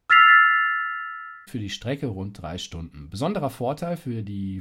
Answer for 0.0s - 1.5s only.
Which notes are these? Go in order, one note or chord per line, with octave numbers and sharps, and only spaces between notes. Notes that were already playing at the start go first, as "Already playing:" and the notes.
E6 F6 A6 B6 C7 F7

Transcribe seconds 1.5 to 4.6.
für die Strecke rund drei Stunden. Besonderer Vorteil für die